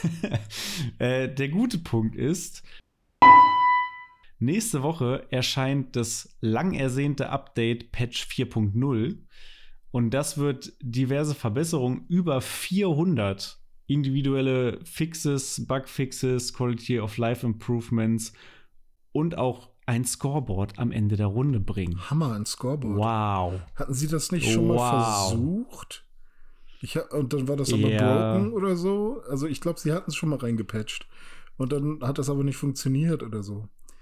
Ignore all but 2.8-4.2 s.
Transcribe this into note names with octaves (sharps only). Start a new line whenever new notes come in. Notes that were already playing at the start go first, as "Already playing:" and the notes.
B5